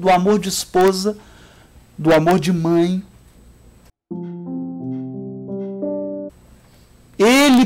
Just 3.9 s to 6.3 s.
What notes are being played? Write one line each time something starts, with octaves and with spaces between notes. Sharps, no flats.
F3
C4
C3
G3
G3
D4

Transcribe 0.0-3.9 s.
do amor de esposa, do amor de mãe,